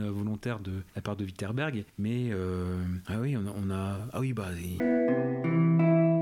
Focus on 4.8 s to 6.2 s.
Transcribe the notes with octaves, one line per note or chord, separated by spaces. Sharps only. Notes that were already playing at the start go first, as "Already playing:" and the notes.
Already playing: B3 E4
C3
E3
E4